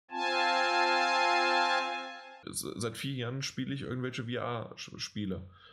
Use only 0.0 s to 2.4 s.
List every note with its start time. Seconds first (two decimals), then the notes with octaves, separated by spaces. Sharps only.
0.11 C4 F4 G#5 A5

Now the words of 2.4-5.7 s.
Seit vier Jahren spiele ich irgendwelche VR-Spiele.